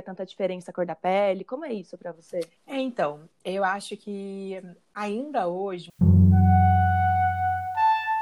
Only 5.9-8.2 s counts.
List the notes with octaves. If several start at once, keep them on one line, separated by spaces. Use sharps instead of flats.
F#2 E3 F#3
F#5
A5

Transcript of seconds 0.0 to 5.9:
tanta diferença a cor da pele. Como é isso para você? É, então, eu acho que ainda hoje,